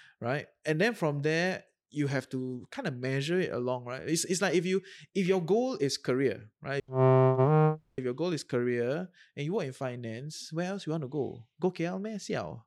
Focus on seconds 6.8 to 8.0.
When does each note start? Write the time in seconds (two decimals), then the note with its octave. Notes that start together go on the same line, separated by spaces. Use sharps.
6.91 C3
7.37 C3
7.48 D#3